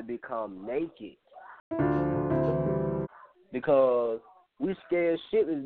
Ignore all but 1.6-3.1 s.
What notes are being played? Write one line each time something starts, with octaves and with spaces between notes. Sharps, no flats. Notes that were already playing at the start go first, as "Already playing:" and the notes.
E4
D2 D4 F4
F3
D2
D2 C4 E4
E3
G3